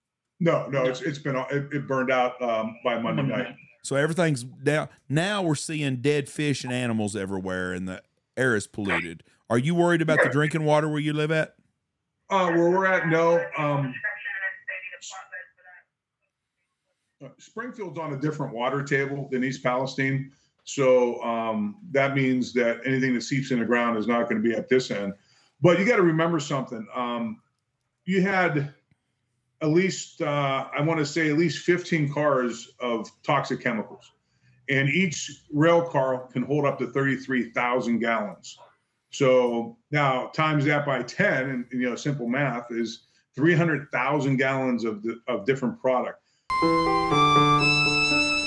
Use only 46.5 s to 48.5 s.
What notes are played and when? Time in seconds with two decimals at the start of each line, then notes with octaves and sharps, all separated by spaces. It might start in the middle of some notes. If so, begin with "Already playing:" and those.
Already playing: C6
46.62 E3
46.86 G4
47.11 D3 D6
47.36 D3
47.61 D3 E6
47.86 D3
48.11 D4